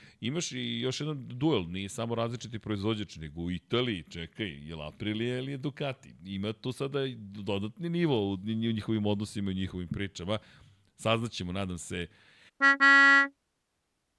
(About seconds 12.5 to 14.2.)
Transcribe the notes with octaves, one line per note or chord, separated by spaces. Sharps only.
C#4
C#4